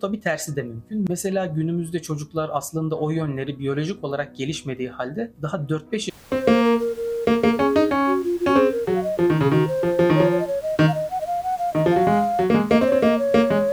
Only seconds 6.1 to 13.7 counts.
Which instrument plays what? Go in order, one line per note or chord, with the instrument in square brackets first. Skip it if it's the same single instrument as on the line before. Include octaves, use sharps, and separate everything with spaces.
[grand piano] C4 [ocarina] C5
[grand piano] A#3
[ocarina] A#4
A#4
A#4
[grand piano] A#3 [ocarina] A#4
[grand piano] A#3 [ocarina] G#4
[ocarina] A#4
[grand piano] C#4 [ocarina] G#4
[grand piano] D#4
C#4
[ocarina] F#4
F4
F4
[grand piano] C#4 [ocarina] F#4
[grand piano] C4 [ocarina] G#4
[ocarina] A#4
[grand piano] F#3 [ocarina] G#4
[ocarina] F5
D#5
[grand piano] F3 [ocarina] F4
[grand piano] D#3
[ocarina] D#4
[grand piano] C#3
[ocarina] G#4
[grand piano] D#3 [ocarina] F#4
[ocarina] C5
[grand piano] F3
F3
D#3
[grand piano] F3 [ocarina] C#5
[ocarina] C#5
D#5
C#5
D#5
[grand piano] D#3 [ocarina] D#5
[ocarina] F5
D#5
F#5
D#5
F5
F#5
F5
[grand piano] D#3 [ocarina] D#5
[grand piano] F3
[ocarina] F5
[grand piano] F#3
G#3
F#3
A#3
G#3
[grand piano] A#3 [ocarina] D#5
[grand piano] C4 [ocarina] D#5
[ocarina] C#5
[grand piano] C4
[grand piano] A#3 [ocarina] D#5
[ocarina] C#5
[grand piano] A#3
G#3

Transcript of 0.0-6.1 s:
tabi tersi de mümkün. Mesela günümüzde çocuklar aslında o yönleri biyolojik olarak gelişmediği halde daha 4-5